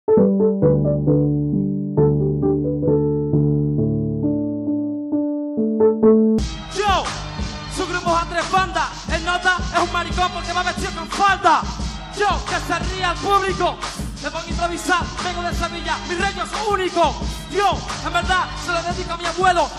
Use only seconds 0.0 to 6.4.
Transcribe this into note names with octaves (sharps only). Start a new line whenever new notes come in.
A4
G3 B4
A4
D2 B4
D5
D3 B4
G3
D2 A4
G4
D3 G4
B4
B4
D2 A4
D2
A2
D4
D4
D4
A3
A4
A3 A4